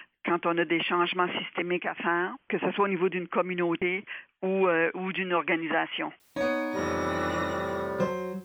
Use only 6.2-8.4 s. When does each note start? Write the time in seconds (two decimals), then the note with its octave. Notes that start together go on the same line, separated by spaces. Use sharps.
6.36 B3 D#4 C#5
6.73 F2 A2 C3 E3 G3 A#6
8.00 F#3 C5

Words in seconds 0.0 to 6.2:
quand on a des changements systémiques à faire, que ce soit au niveau d'une communauté ou, euh, ou d'une organisation.